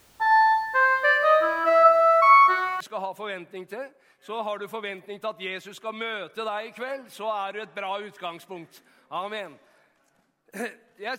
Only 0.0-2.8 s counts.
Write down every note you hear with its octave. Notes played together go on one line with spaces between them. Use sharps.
A5
C5
D5
D#5
E4
E5
E5
C#6
F#4